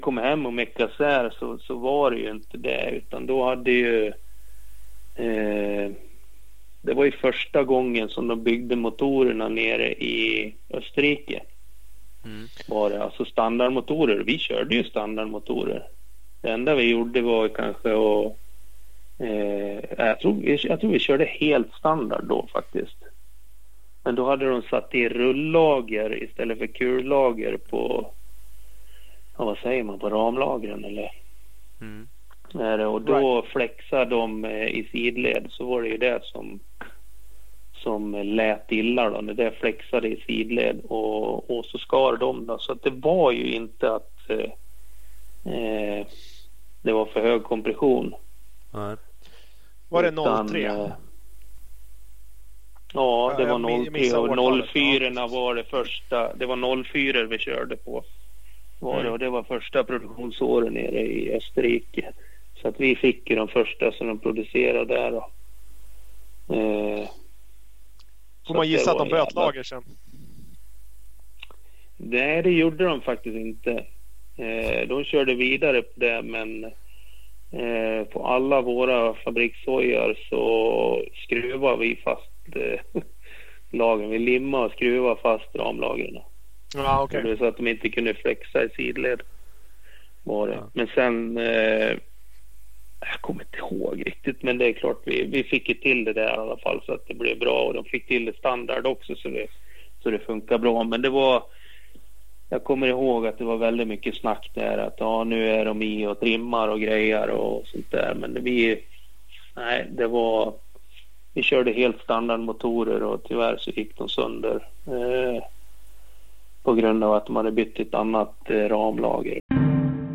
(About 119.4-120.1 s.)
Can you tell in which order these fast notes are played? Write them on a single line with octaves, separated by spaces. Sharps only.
C4 D3 E3